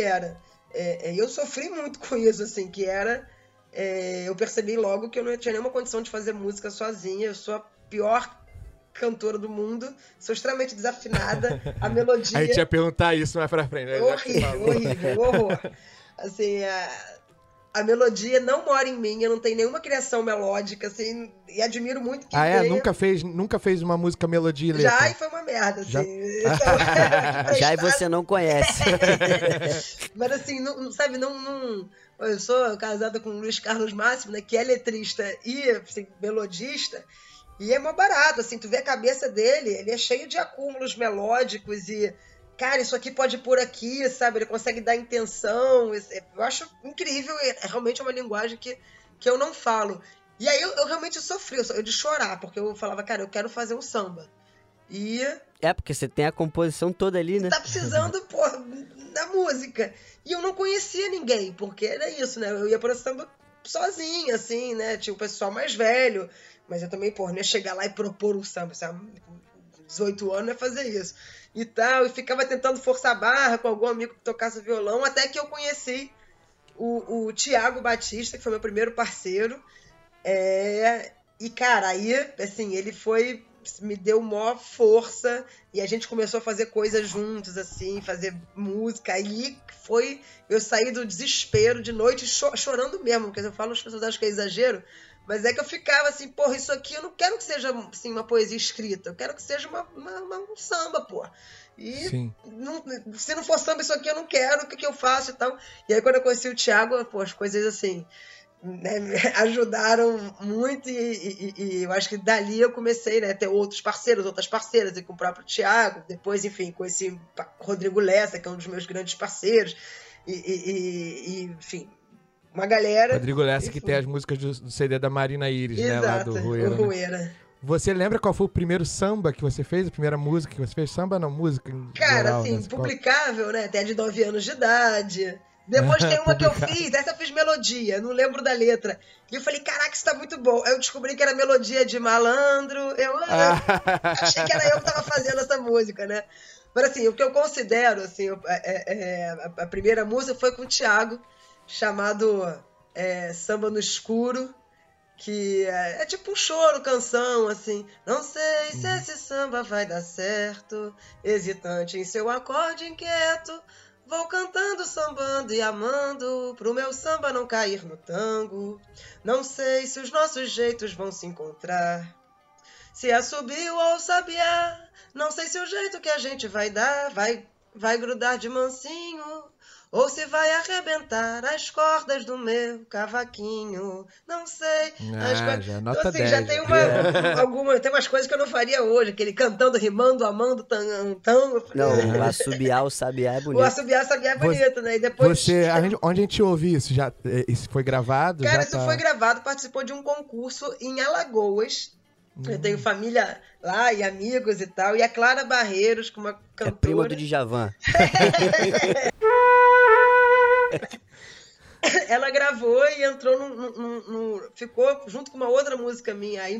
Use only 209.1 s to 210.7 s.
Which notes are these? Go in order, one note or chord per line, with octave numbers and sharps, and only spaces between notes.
A4
B4
A4
B4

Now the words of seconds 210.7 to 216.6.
ela gravou e entrou no, no, no, ficou junto com uma outra música minha, em